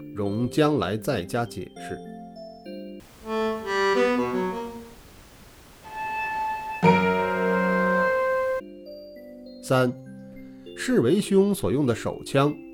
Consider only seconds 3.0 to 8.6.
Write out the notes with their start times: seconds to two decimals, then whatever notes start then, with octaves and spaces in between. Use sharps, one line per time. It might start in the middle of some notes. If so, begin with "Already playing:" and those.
3.23 A3
3.59 G3
3.95 B3
4.17 B2
4.33 F#3
4.51 A#3
5.89 A5
6.83 F#2 A#4 D7
7.23 C5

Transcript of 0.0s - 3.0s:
容将来再加解释。